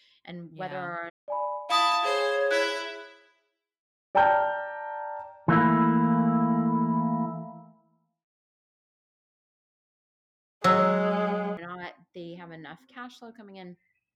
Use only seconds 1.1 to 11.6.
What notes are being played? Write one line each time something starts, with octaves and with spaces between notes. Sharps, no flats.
D5 G#5 B5
E4 F5 A5 B5 D#6
G#4 C5 C#5
E4 F#6
D5 G5 A5 A#5 F6 G6
E3 A3 A#3 E4
F#3 G#3 E6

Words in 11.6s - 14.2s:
or not they have enough cash flow coming in.